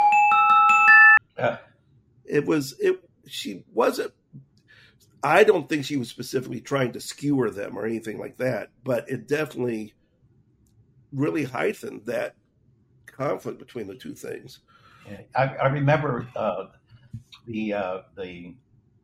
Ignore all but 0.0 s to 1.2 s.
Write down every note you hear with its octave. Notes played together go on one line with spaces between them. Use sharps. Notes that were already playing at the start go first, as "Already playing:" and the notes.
Already playing: G#5
E7
E6
E6
E7
A6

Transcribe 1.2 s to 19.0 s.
Uh. It was it. She wasn't I don't think she was specifically trying to skewer them or anything like that, but it definitely really heightened that conflict between the two things. Yeah, I, I, remember uh, the uh, the